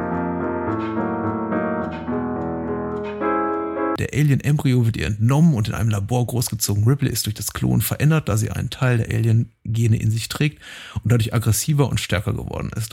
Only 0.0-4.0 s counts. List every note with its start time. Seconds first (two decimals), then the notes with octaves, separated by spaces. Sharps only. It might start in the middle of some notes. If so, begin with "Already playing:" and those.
Already playing: F2 C3 F3 A#3 D#4
0.11 F2
0.39 C3 F3 A#3 D#4
0.67 A2
0.96 F#3 A#3 D#4
1.24 A2
1.51 F#3 A#3 D#4
1.80 E2
2.07 B2 G#3
2.36 E2
2.64 B2 G#3
2.92 G#3
3.21 C#4 E4 G#4 C5
3.49 G#3
3.76 C#4 E4 G#4 C5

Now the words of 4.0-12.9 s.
Der Alien-Embryo wird ihr entnommen und in einem Labor großgezogen. Ripley ist durch das Klonen verändert, da sie einen Teil der Alien-Gene in sich trägt und dadurch aggressiver und stärker geworden ist.